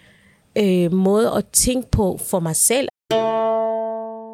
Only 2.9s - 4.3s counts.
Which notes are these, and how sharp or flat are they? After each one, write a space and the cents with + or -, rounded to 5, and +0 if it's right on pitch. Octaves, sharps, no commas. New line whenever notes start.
A3 +25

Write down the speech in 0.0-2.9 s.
øh, måde at tænke på for mig selv.